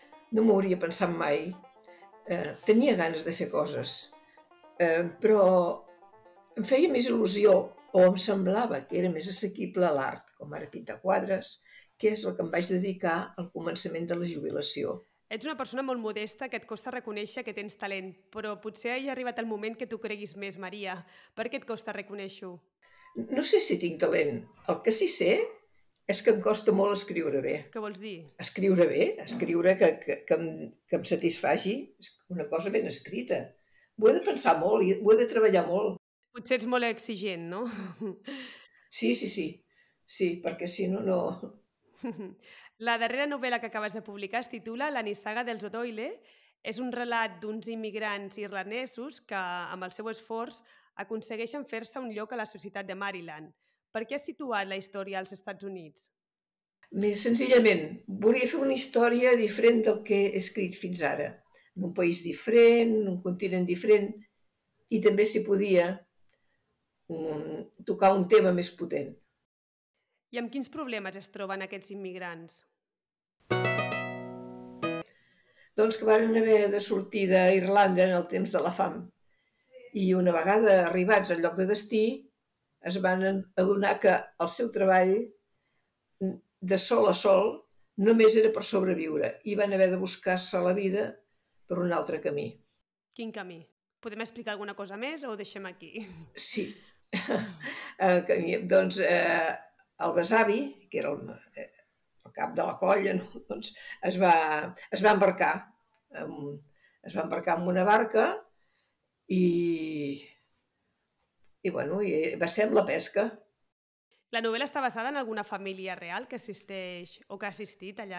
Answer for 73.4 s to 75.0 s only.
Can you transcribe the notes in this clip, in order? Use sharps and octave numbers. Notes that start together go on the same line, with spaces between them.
B2 F#3 F#5
E5
D#5
E5
E3 D#5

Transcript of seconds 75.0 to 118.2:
Doncs que van haver de sortir d'Irlanda en el temps de la fam. I una vegada arribats al lloc de destí, es van adonar que el seu treball de sol a sol només era per sobreviure i van haver de buscar-se la vida per un altre camí. Quin camí? Podem explicar alguna cosa més o ho deixem aquí? Sí. camí, doncs eh, el besavi, que era el, eh, el cap de la colla, no? doncs es va, es va embarcar. Es va embarcar en una barca i, i, bueno, i va ser amb la pesca. La novel·la està basada en alguna família real que assisteix o que ha assistit allà